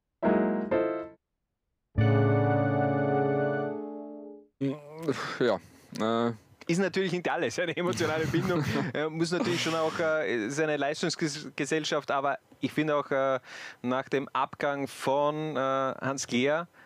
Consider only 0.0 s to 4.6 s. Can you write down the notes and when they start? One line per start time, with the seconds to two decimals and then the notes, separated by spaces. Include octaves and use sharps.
0.23 F#3 G#3 A#3 D#4 E4 E5
0.71 E4 F4 A4 C5 D#5
1.98 A2 C#3 A3 D4 G#4 D5 F#5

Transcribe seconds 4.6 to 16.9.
ja. Äh ist natürlich nicht alles eine emotionale Bindung, äh, muss natürlich schon auch äh, seine Leistungsgesellschaft, aber ich finde auch äh, nach dem Abgang von äh, Hans Gehr,